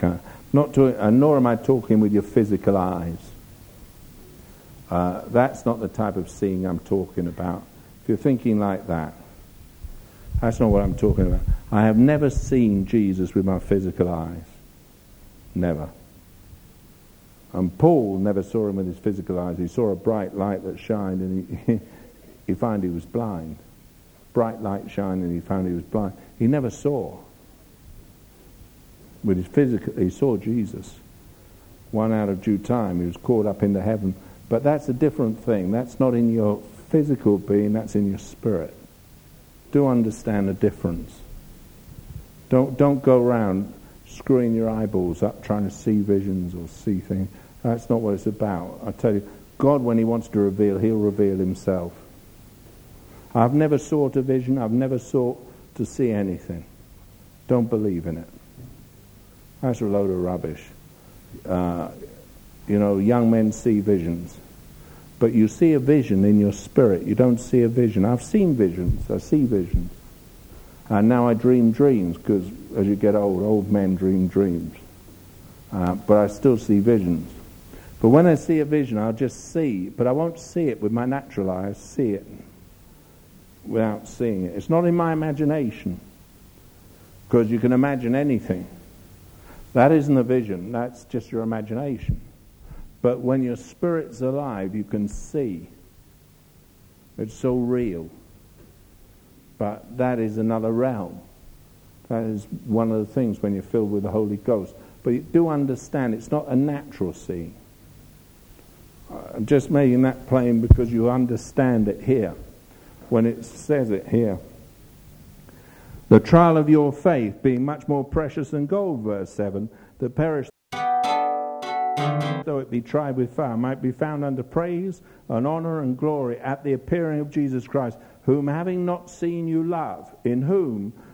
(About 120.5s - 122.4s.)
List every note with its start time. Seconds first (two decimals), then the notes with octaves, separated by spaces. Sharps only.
120.72 B3 G4 D#5 F#5 G5
121.03 B3 D4 A4 D#5 A5
121.62 F#4 A4 E5
121.97 D3 D#3 F3 F4 G#4 E5
122.20 E3 G3 C4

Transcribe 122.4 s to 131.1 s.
though it be tried with fire, might be found under praise and honor and glory at the appearing of Jesus Christ, whom having not seen you love, in whom,